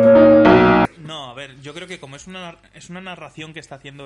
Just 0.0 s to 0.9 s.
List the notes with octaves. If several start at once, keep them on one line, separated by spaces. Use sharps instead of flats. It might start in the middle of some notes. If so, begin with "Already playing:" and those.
Already playing: A#2 C#5
D#4
B1